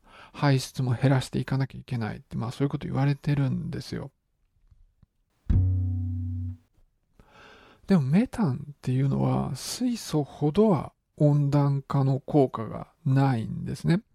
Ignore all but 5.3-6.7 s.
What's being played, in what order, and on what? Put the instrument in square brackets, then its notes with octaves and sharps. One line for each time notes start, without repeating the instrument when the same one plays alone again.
[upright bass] F#2 B3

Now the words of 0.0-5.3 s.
排出も減らしていかなきゃいけないって、まあそういうこと言われてるんですよ。